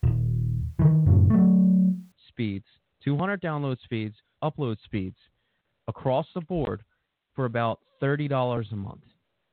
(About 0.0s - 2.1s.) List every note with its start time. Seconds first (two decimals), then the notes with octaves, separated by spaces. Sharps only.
0.03 D#1
0.79 D#3 E3
1.07 F#2 A2 C#3
1.30 F#3 A3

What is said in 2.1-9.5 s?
speeds, 200 download speeds, upload speeds across the board for about $30 a month.